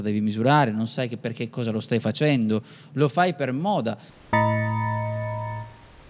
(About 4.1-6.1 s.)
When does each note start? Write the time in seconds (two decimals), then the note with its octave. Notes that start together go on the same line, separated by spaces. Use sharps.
4.33 A2 D#5 A#5 B5 A6 C#7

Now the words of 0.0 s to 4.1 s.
devi misurare, non sai che per che cosa lo stai facendo, lo fai per moda,